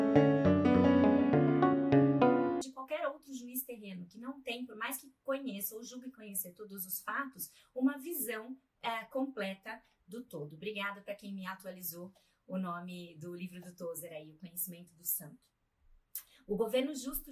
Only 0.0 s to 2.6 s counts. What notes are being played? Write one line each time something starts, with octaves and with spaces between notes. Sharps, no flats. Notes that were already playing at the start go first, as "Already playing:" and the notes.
Already playing: G#3 A3 C#4
D3 C#4
F#2 D4
B3
F#2
C#4
G#3 C#4
C#4
D3 F4
F4
C#4 F#4
C#3 D4
B3 F4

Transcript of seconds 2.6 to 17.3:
de qualquer outro juiz terreno que não tem, por mais que conheça ou julgue conhecer todos os fatos, uma visão é, completa do todo. Obrigada para quem me atualizou o nome do livro do Tozer aí, O Conhecimento do Santo. O governo justo